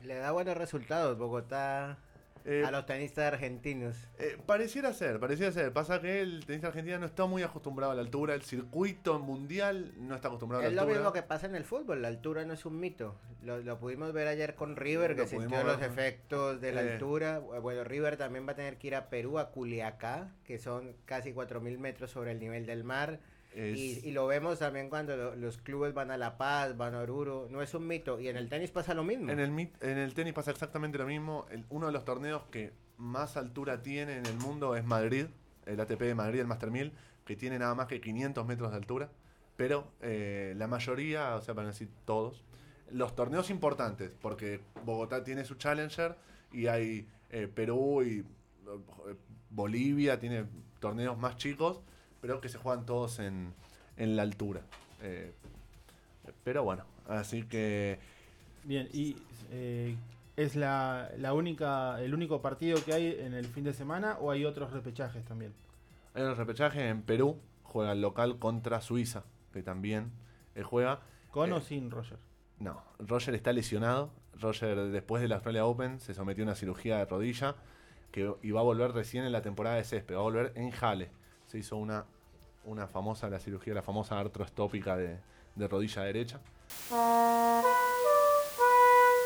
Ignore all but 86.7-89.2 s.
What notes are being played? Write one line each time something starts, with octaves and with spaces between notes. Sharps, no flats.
A#3
B4
D5
B4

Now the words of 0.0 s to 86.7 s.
Le da buenos resultados. Bogotá Eh, a los tenistas argentinos. Eh, pareciera ser, pareciera ser. Pasa que el tenista argentino no está muy acostumbrado a la altura. El circuito mundial no está acostumbrado a Es la lo altura. mismo que pasa en el fútbol, la altura no es un mito. Lo, lo pudimos ver ayer con River, Lo que sintió los efectos de la Eh. altura. Bueno, River también va a tener que ir a Perú, a Culiacá, que son casi 4.000 metros sobre el nivel del mar. Es- Y, y lo vemos también cuando lo- los clubes van a La Paz, van a Oruro. No es un mito. Y en el tenis pasa lo mismo. En el, en el tenis pasa exactamente lo mismo. El- uno de los torneos que más altura tiene en el mundo es Madrid, el ATP de Madrid, el Master 1000, que tiene nada más que 500 metros de altura. Pero eh, la mayoría, o sea, para decir todos, los torneos importantes, porque Bogotá tiene su Challenger y hay eh, Perú y eh, Bolivia tiene torneos más chicos, pero que se juegan todos en, en la altura. Eh, pero bueno, así que Bien, y eh, ¿es la, la única, el único partido que hay en el fin de semana o hay otros repechajes también? En el repechaje en Perú juega el local contra Suiza, que también eh, juega. ¿Con o sin Roger? No, Roger está lesionado. Roger después del Australia Open se sometió a una cirugía de rodilla que, y va a volver recién en la temporada de césped, va a volver en Jale. Se hizo una, una famosa, la cirugía, la famosa artrostópica de, de rodilla derecha.